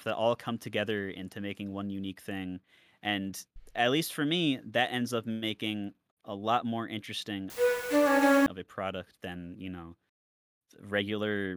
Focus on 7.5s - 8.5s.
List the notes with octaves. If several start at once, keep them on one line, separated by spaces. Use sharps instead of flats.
B4
D4
C#4
C#4